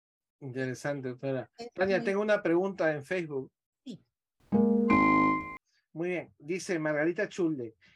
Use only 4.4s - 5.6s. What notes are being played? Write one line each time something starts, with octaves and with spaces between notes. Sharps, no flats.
G#3 A#3
G#1 C6 D7